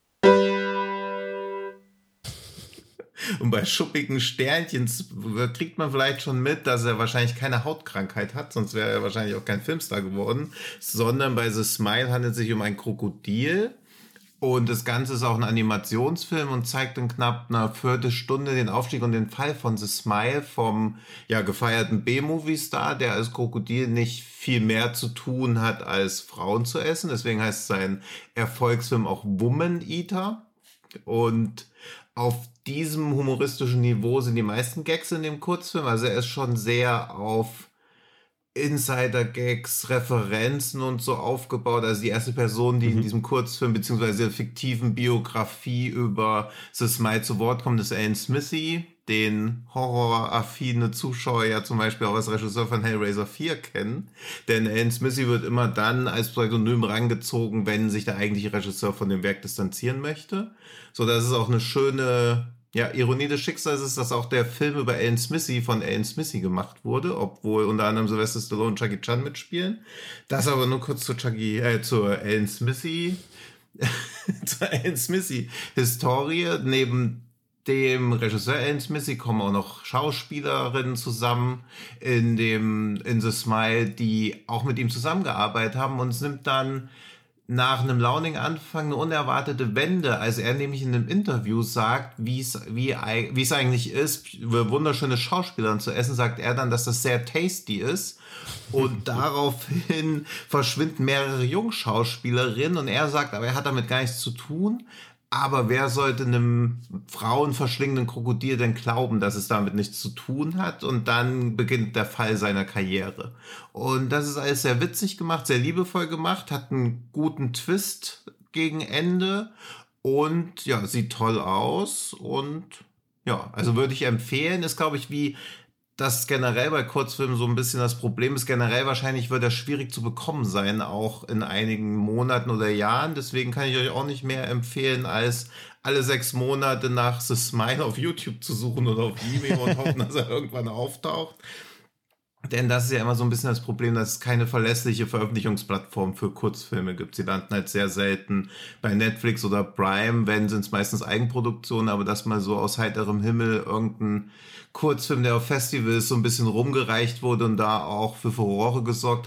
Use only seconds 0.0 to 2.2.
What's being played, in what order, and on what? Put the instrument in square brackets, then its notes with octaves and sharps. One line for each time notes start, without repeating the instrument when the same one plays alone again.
[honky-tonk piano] G3 B4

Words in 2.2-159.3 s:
Und bei schuppigen Sternchen kriegt man vielleicht schon mit, dass er wahrscheinlich keine Hautkrankheit hat, sonst wäre er wahrscheinlich auch kein Filmstar geworden, sondern bei The Smile handelt es sich um ein Krokodil. Und das Ganze ist auch ein Animationsfilm und zeigt in knapp einer Viertelstunde den Aufstieg und den Fall von The Smile vom ja gefeierten B-Movie-Star, der als Krokodil nicht viel mehr zu tun hat, als Frauen zu essen. Deswegen heißt sein Erfolgsfilm auch Woman Eater. Und auf diesem humoristischen Niveau sind die meisten Gags in dem Kurzfilm. Also er ist schon sehr auf Insider-Gags, Referenzen und so aufgebaut. Also die erste Person, die mhm. in diesem Kurzfilm beziehungsweise fiktiven Biografie über The Smile zu Wort kommt, ist Alan Smithy, den horroraffine Zuschauer ja zum Beispiel auch als Regisseur von Hellraiser 4 kennen. Denn Alan Smithy wird immer dann als Pseudonym rangezogen, wenn sich der eigentliche Regisseur von dem Werk distanzieren möchte. So, das ist auch eine schöne ja, Ironie des Schicksals ist, dass auch der Film über Alan Smithy von Alan Smithy gemacht wurde, obwohl unter anderem Sylvester Stallone und Chucky Chan mitspielen. Das aber nur kurz zu Chucky, äh, zur Alan Smithy, zur Alan Smithy Historie. Neben dem Regisseur Alan Smithy kommen auch noch Schauspielerinnen zusammen in dem, in The Smile, die auch mit ihm zusammengearbeitet haben und es nimmt dann nach einem Launing-Anfang eine unerwartete Wende, als er nämlich in einem Interview sagt, wie es wie, es eigentlich ist, wunderschöne Schauspieler zu essen, sagt er dann, dass das sehr tasty ist. Und daraufhin verschwinden mehrere Jungschauspielerinnen und er sagt, aber er hat damit gar nichts zu tun. Aber wer sollte einem frauenverschlingenden Krokodil denn glauben, dass es damit nichts zu tun hat? Und dann beginnt der Fall seiner Karriere. Und das ist alles sehr witzig gemacht, sehr liebevoll gemacht, hat einen guten Twist gegen Ende und ja, sieht toll aus und ja, also würde ich empfehlen, ist glaube ich wie das generell bei Kurzfilmen so ein bisschen das Problem ist. Generell wahrscheinlich wird er schwierig zu bekommen sein, auch in einigen Monaten oder Jahren. Deswegen kann ich euch auch nicht mehr empfehlen, als alle sechs Monate nach The Smile auf YouTube zu suchen oder auf Vimeo und hoffen, dass er irgendwann auftaucht. Denn das ist ja immer so ein bisschen das Problem, dass es keine verlässliche Veröffentlichungsplattform für Kurzfilme gibt. Sie landen halt sehr selten bei Netflix oder Prime, wenn sind es meistens Eigenproduktionen, aber dass mal so aus heiterem Himmel irgendein Kurzfilm, der auf Festivals so ein bisschen rumgereicht wurde und da auch für Furore gesorgt